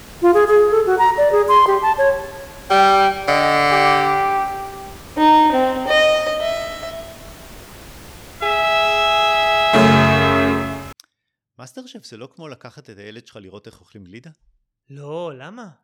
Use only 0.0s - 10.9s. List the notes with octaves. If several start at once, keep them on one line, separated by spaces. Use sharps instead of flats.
F4
G#4
G#4
A4
F#4
A#5
D5
G#4
C6
G4
A5
C#5
G3 G5
D3 D#5
G4
D#4
C4
D#5
E5
G#4 E5
F#2 C#3 A3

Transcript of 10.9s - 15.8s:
מאסטר שף זה לא כמו לקחת את הילד שלך לראות איך אוכלים גלידה? לא, למה?